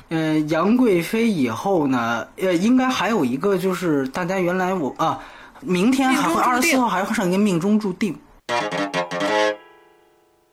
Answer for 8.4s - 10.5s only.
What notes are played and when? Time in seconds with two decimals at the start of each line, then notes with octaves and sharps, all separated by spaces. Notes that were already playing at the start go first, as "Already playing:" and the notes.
8.49 A#2
8.60 G#2
8.72 F2
8.78 G2
8.94 F2
9.11 F2
9.20 G2
9.27 G#2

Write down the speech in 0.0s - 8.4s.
呃，杨贵妃以后呢，呃，应该还有一个就是大家原来我啊，明天还会二十四号还会上一个《命中注定